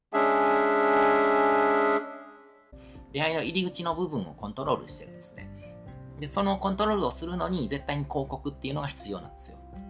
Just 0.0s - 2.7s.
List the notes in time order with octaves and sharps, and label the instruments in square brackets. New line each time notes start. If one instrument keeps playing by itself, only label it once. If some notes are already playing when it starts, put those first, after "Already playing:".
[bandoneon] G#3 C#4 D4 G#4 E5